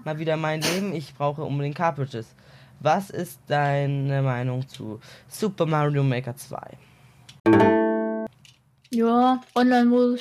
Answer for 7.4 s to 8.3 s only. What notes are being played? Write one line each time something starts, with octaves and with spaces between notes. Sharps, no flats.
A2
G2
A3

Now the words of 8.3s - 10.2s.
Ja, Online-Modus,